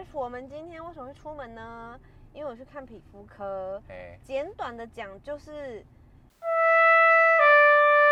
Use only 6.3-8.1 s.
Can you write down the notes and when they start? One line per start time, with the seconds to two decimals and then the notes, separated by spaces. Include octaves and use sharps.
6.45 E5
7.39 D5